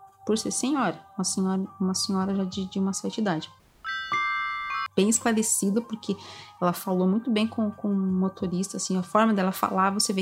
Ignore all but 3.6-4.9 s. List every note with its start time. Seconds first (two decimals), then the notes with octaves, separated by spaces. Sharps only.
3.85 E6 G6 B6
4.12 D6 C7
4.70 C#6 E6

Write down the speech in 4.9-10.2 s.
Bem esclarecida, porque ela falou muito bem com, com o motorista, assim, a forma dela falar, você vê